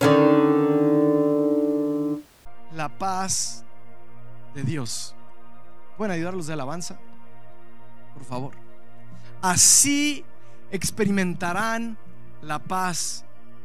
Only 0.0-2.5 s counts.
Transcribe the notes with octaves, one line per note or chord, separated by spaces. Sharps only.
D3 D#3 C#4